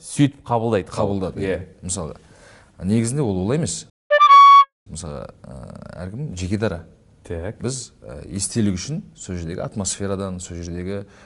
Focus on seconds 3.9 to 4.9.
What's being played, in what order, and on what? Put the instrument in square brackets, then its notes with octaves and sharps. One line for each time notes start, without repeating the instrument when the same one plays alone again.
[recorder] D5
D6
C#6